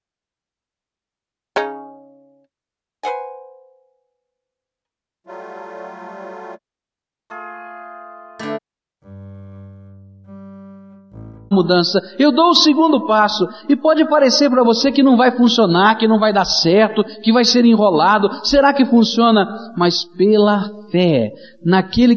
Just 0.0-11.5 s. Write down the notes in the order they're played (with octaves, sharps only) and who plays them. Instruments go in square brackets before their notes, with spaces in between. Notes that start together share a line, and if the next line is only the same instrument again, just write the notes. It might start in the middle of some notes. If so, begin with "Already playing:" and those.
[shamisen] C#3 C#4 D#4
[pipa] B4 C5 F#5 G#5
[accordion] F#3 G3 A3 F4
[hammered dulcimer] A3 F4 G#4
[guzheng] D3 A3 [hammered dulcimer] E4 G4
[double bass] G2
G3
A1